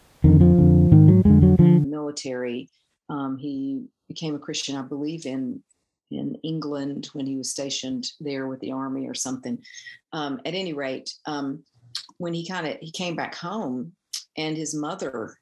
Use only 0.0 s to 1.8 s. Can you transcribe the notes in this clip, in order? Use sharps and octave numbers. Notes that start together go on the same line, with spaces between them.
F2 D3 D#3
F3
F2 D3
G#2 D#3
F#3
F2 D3 G#3
F#3
D3 F3